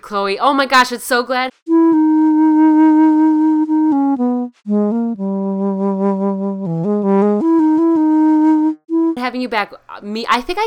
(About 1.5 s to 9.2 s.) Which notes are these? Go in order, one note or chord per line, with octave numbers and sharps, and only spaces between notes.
E4
D#4
D#4
C#4
B3
G#3
A#3
G3
E3
G#3
G3
G#3
E4
D#4
E4
D#4
E4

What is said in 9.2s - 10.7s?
having you back. Me, I think I